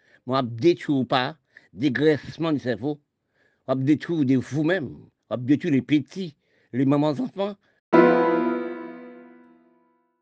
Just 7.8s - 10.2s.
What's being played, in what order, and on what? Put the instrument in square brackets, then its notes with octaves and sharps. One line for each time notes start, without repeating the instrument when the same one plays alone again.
[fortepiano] F3 B3 E4 F4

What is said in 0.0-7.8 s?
Moi, détruire pas, dégraissement du cerveau, on détruire de vous-même, on détruire les petits, les mamans enfants,